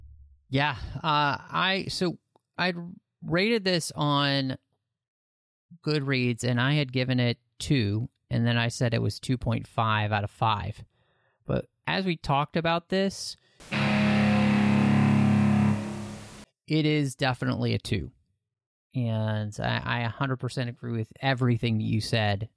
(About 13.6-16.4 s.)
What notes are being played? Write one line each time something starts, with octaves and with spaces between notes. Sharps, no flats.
C#2 G#2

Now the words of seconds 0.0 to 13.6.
Yeah, uh, I so I rated this on Goodreads and I had given it two, and then I said it was two point five out of five. But as we talked about this,